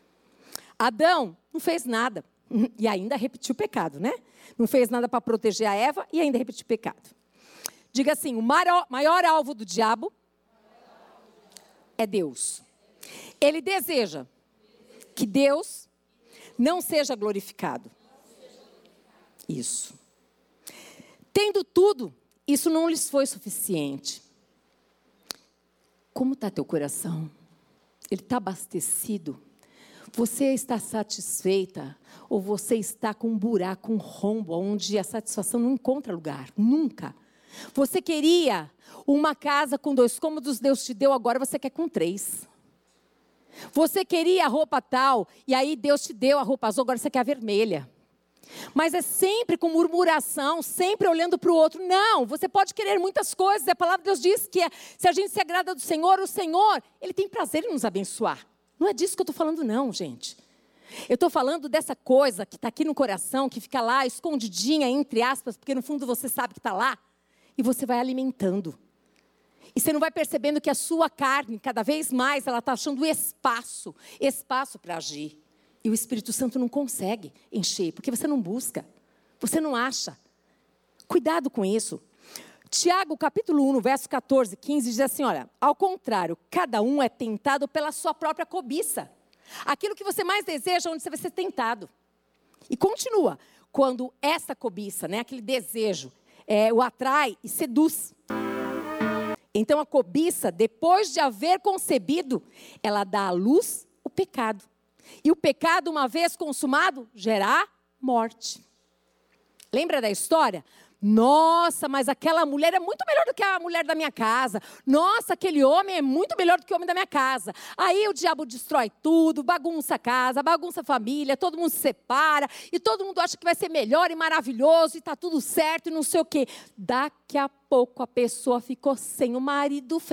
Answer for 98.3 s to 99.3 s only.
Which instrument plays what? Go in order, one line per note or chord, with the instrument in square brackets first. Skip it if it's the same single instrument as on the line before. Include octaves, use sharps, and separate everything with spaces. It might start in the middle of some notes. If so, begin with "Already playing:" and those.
Already playing: [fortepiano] A2 [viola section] G3 C4 E4
[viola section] D#4 A4 D#5
[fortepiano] A2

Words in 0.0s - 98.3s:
Adão não fez nada. E ainda repetiu o pecado, né? Não fez nada para proteger a Eva e ainda repetiu o pecado. Diga assim: o maior, alvo do diabo é Deus. Ele deseja que Deus não seja glorificado. Isso. Tendo tudo, isso não lhes foi suficiente. Como está teu coração? Ele está abastecido? Você está satisfeita? Ou você está com um buraco, um rombo, onde a satisfação não encontra lugar? Nunca. Você queria uma casa com dois cômodos, Deus te deu, agora você quer com três. Você queria a roupa tal, e aí Deus te deu a roupa azul, agora você quer a vermelha. Mas é sempre com murmuração, sempre olhando para o outro. Não, você pode querer muitas coisas. A palavra de Deus diz que é, se a gente se agrada do Senhor, o Senhor, Ele tem prazer em nos abençoar. Não é disso que eu estou falando, não, gente. Eu estou falando dessa coisa que está aqui no coração, que fica lá escondidinha, entre aspas, porque no fundo você sabe que está lá, e você vai alimentando. E você não vai percebendo que a sua carne, cada vez mais, ela está achando espaço, espaço para agir. E o Espírito Santo não consegue encher, porque você não busca, você não acha. Cuidado com isso. Tiago, capítulo 1, verso 14, 15, diz assim: olha, ao contrário, cada um é tentado pela sua própria cobiça. Aquilo que você mais deseja, onde você vai ser tentado. E continua, quando essa cobiça, né, aquele desejo, é, o atrai e seduz.